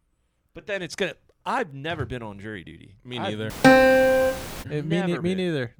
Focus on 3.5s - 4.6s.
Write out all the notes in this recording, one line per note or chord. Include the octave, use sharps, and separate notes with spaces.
C4